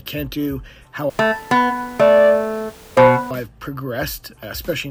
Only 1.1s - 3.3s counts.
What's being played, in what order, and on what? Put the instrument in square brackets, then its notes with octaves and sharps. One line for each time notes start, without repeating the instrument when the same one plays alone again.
[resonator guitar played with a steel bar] A3
B3
[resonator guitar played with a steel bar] A3 [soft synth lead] D5
[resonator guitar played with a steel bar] B2 [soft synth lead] C5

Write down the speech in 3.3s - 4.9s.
I've progressed, especially